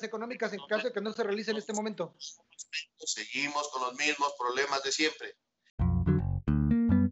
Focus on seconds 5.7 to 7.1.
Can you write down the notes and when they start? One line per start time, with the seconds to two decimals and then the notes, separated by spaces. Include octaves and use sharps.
5.79 B1 F2
6.06 F2 D3 F#3
6.19 F#1
6.48 D2
6.71 A#3
6.89 F#2 G3 B3